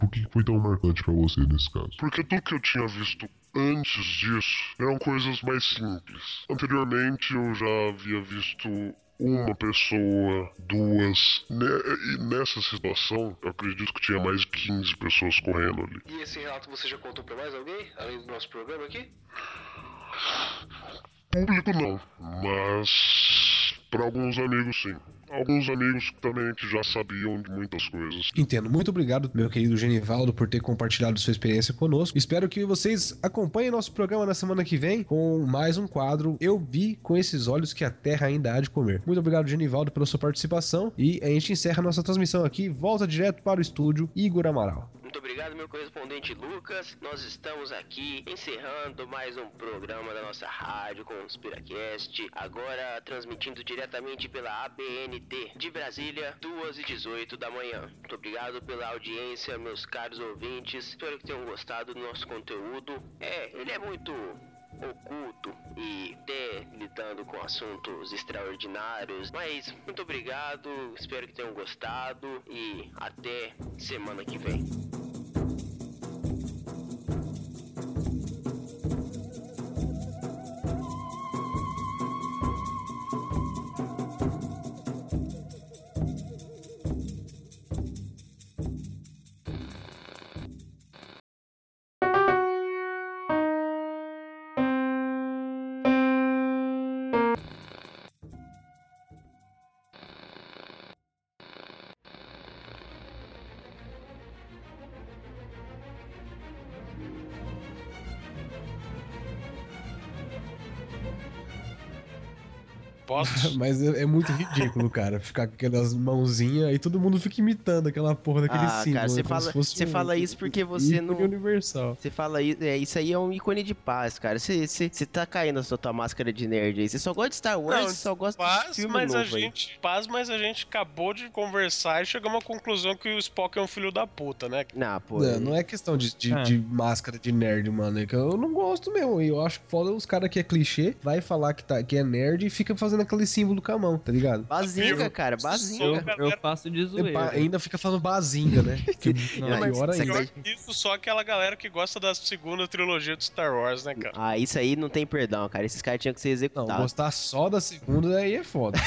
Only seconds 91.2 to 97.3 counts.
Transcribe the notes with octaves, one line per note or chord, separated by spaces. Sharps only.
F#4
G4
F#4
D#4
C4
C4
A#3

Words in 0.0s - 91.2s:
Por que que foi tão marcante pra você nesse caso? Porque tudo que eu tinha visto antes disso eram coisas mais simples. Anteriormente eu já havia visto uma pessoa, duas. Ne- e nessa situação, eu acredito que tinha mais de 15 pessoas correndo ali. E esse relato você já contou pra mais alguém, além do nosso programa aqui? Público não, mas para alguns amigos sim. Alguns amigos também que já sabiam de muitas coisas. Entendo. Muito obrigado, meu querido Genivaldo, por ter compartilhado sua experiência conosco. Espero que vocês acompanhem nosso programa na semana que vem com mais um quadro Eu Vi com esses olhos que a terra ainda há de comer. Muito obrigado, Genivaldo, pela sua participação. E a gente encerra nossa transmissão aqui. Volta direto para o estúdio Igor Amaral. Muito obrigado, meu correspondente Lucas. Nós estamos aqui encerrando mais um programa da nossa rádio com o Spiracast. Agora transmitindo diretamente pela ABNT de Brasília, 2 e 18 da manhã. Muito obrigado pela audiência, meus caros ouvintes. Espero que tenham gostado do nosso conteúdo. É, ele é muito oculto e até lidando com assuntos extraordinários. Mas muito obrigado, espero que tenham gostado e até semana que vem.